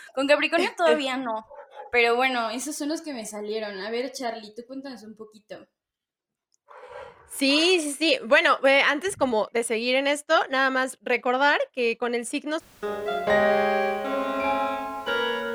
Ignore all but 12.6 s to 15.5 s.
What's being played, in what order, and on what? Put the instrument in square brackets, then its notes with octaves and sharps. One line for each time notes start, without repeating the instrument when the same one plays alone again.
[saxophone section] G2 G#3
F#3 E5 F5
[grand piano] G#3 A#6 [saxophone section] G4 C#5
[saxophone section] A3 C4 C#4
[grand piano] G#5 D7
[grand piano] A#3 [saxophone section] A#4 B4 C#5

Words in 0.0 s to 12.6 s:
Con Capricornio todavía no, pero bueno, esos son los que me salieron. A ver, Charlie, tú cuéntanos un poquito. Sí, sí, sí. Bueno, eh, antes como de seguir en esto, nada más recordar que con el signo